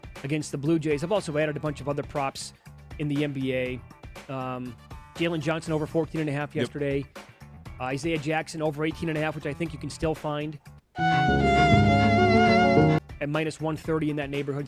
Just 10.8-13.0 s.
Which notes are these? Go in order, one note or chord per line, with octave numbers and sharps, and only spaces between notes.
E3 F#5
C#3
C#2
G3 F5
D#3
G#2
C#4 F5
A3
F#4
A3
F#3
C#4
D#3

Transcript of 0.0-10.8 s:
against the Blue Jays. I've also added a bunch of other props in the NBA. Um, Jalen Johnson over 14 and a half yesterday. Uh, Isaiah Jackson over 18 and a half, which I think you can still find